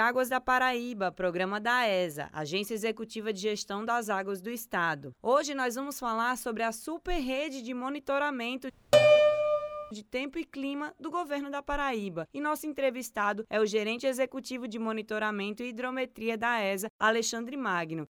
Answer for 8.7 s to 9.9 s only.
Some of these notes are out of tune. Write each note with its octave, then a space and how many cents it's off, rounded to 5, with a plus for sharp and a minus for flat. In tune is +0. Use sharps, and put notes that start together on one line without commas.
D5 +40